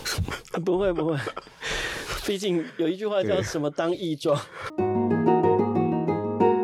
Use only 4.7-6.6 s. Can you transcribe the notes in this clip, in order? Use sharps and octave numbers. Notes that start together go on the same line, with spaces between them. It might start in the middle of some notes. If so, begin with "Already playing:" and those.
Already playing: D#4
G#2 F#4
A#3
E3 G#4
D#4 F#4 A#4
G#2 F#4 A#4
A#3 G#4
E3 F#4
D#4
G#2 G#4
A#3
G#3 F#4 A#4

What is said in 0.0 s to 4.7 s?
不会不会，毕竟有一句话叫什么“当益壮”。